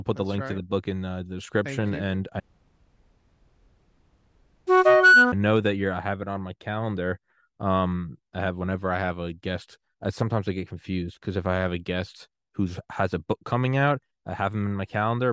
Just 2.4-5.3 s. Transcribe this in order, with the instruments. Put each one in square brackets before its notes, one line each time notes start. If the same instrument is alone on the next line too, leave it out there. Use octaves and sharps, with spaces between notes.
[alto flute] F#4
[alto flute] F#4 [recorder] D#5
[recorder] F#6
[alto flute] B3